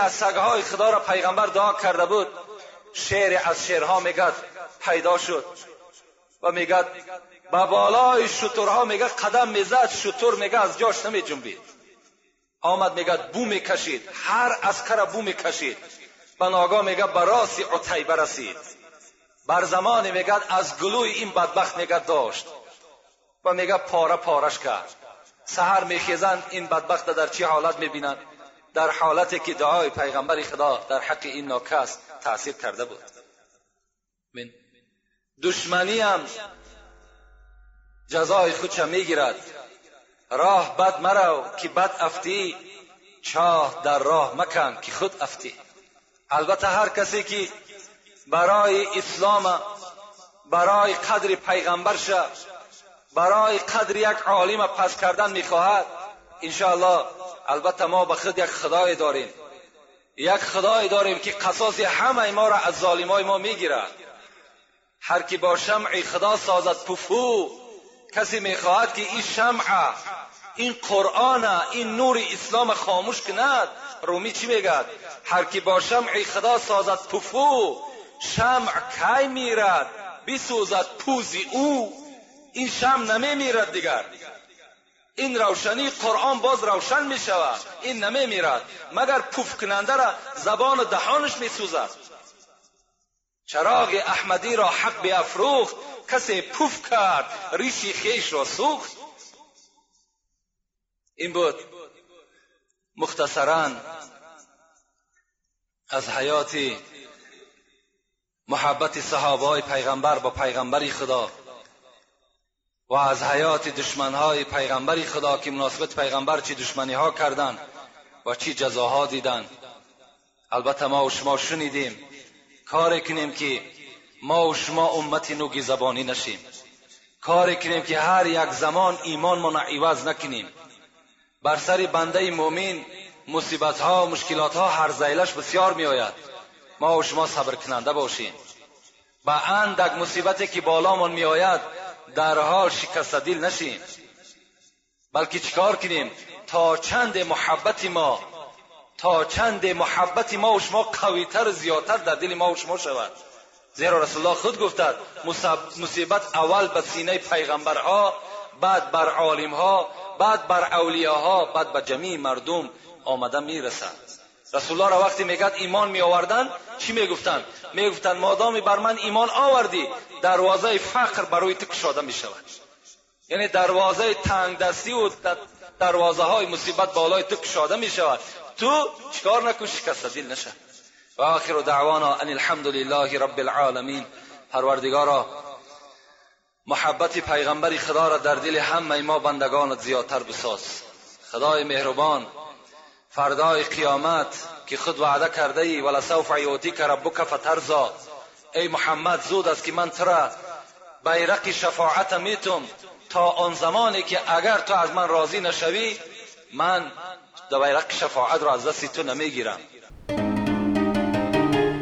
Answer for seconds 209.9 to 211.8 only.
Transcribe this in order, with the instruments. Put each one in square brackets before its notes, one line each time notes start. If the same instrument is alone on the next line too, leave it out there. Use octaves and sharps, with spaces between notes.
[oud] D4
[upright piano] G#2 [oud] C4 D#4
[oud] D#4
[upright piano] G#2 [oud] D4 F4
[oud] D#4 G4
D4 F4
C4 D#4
[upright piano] D3 [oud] D#4 G4
[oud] F4 G#4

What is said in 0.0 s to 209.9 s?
از سگهای خدا را پیغمبر دعا کرده بود شعر از شعرها میگد پیدا شد. و میگد به بالای شطورها میگه قدم می‌زد شطور میگه از جاش نمی جنبید. آمد میگد بو می‌کشید هر اسکر بو می‌کشید. به ناگاه میگه به راسی عتیبه رسید. بر زمان میگد از گلوی این بدبخت میگد داشت. و میگه پاره پارش کرد. سهر میخیزند این بدبخت در چی حالت می‌بینند؟ در حالتی که دعای پیغمبر خدا در حق این ناکس تاثیر کرده بود. دشمنی هم جزای خودش می‌گیرد. راه بد مرو که بد افتی چاه در راه مکن که خود افتی. البته هر کسی که برای اسلام برای قدر پیغمبر شد برای قدر یک عالم پس کردن می‌خواهد انشاءالله البته ما به خود یک خدای داریم. یک خدای داریم که قصاص همه ما را از ظالمای ما می‌گیرد. هر کی با شمع خدا سازد پفو کسی می‌خواهد که این شمع این قرآن این نور اسلام خاموش کند؟ رومی چی میگد هر کی با شمع خدا سازد پفو شمع کی میرد؟ بسوزد پوزی او این شمع نمیمیرد دیگر. این روشنی قرآن باز روشن می شود این نمی میرد. مگر پوف کننده را زبان دهانش می سوزد چراغ احمدی را حق بیافروخت کسی پوف کرد ریشی خیش را سوخت. این بود مختصرا از حیات محبت صحابه های پیغمبر با پیغمبری خدا و از حیات دشمنهای پیغمبری خدا که مناسبت پیغمبر چی دشمنی ها کردند و چی جزاها دیدند البته ما و شما شنیدیم کار کنیم که ما و شما امتی نوگی زبانی نشیم. کار کنیم که هر یک زمان ایمان ما عوض نکنیم. بر سر بنده مؤمن مصیبت ها مشکلات ها هر زیلش بسیار می آید ما و شما صبر کننده باشیم. به اندک مصیبتی که بالامون می آید در حال شکست دل نشیم. بلکه چیکار کنیم؟ تا چند محبت ما تا چند محبت ما و شما قویتر زیادتر در دل ما و شما شود. زیرا رسول الله خود گفتد مصیبت اول به سینه پیغمبرها بعد بر عالمها بعد بر اولیاها بعد به جمیع مردم آمده می‌رسد. رسول الله را وقتی میگد ایمان می آوردن چی می‌گفتند؟ می‌گفتند مادامی بر من ایمان آوردی دروازه فقر برای تو کشاده می شود یعنی دروازه تنگ دستی و دروازه های مصیبت بالای تو کشاده می شود تو چکار نکن؟ شکست دل نشه. و آخر دعوانا ان الحمد لله رب العالمین. پروردگارا محبت پیغمبر خدا را در دل همه ما بندگانت زیادتر بساز. خدای مهربان فردای قیامت که خود وعده کرده ای ولسوف یعطیک ربک فترزا ای محمد زود است که من ترا بیرق شفاعت میتم تا آن زمانی که اگر تو از من راضی نشوی من در بیرق شفاعت را از دست تو نمی‌گیرم.